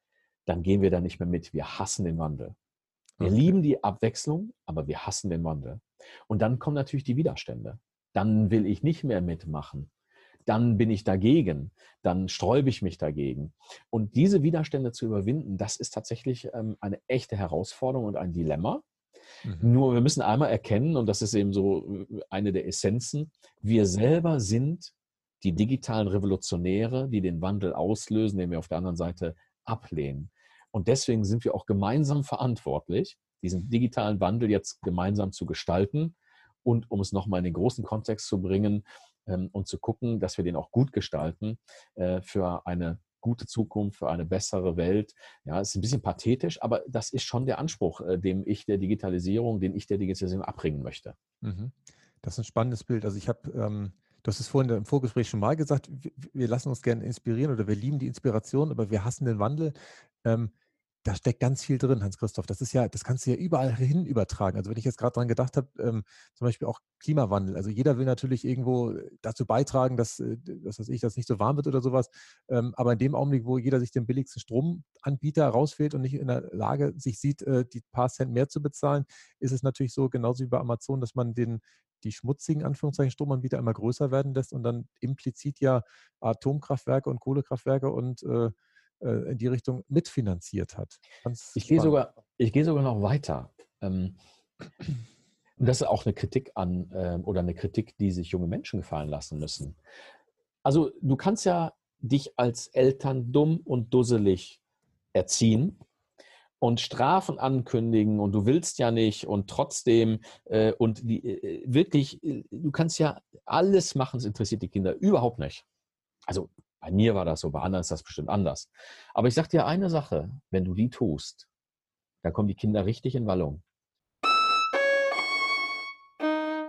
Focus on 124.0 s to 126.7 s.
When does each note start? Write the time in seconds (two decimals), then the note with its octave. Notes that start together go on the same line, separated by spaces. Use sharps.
124.24 E6
124.73 C#5
125.15 C#6
126.21 D#4